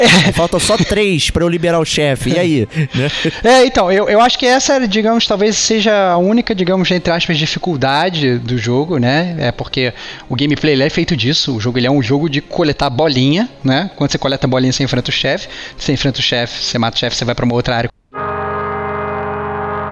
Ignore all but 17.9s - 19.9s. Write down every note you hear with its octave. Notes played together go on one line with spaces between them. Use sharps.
F2 C3 D#3 G#3 G#4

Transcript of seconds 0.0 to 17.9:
É. Falta só três para eu liberar o chefe. E aí? né? É, então, eu, eu acho que essa, digamos, talvez seja a única, digamos, entre aspas, dificuldade do jogo, né? É porque o gameplay é feito disso. O jogo ele é um jogo de coletar bolinha, né? Quando você coleta bolinha, você enfrenta o chefe. Você enfrenta o chefe, você mata o chefe, você vai para uma outra área e